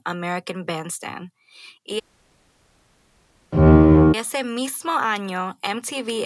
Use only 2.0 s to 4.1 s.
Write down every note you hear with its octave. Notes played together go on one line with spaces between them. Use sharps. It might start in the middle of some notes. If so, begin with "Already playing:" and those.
D#2